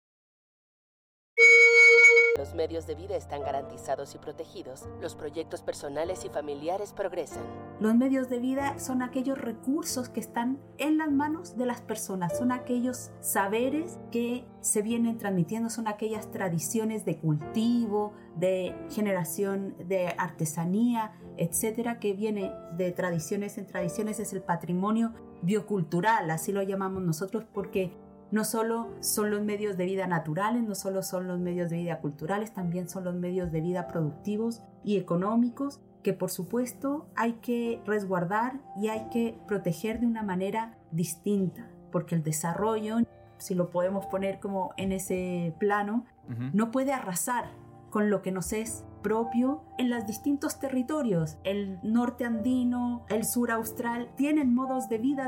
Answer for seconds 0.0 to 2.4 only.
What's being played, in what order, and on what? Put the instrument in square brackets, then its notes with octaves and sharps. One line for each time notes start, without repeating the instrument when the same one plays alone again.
[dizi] A#4 [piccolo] C#7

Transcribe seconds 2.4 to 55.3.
los medios de vida están garantizados y protegidos, los proyectos personales y familiares progresan. Los medios de vida son aquellos recursos que están en las manos de las personas, son aquellos saberes que se vienen transmitiendo, son aquellas tradiciones de cultivo, de generación de artesanía, etcétera, que viene de tradiciones en tradiciones, es el patrimonio biocultural, así lo llamamos nosotros, porque no solo son los medios de vida naturales, no solo son los medios de vida culturales, también son los medios de vida productivos y económicos que por supuesto hay que resguardar y hay que proteger de una manera distinta, porque el desarrollo, si lo podemos poner como en ese plano, no puede arrasar con lo que nos es propio en los distintos territorios. El norte andino, el sur austral, tienen modos de vida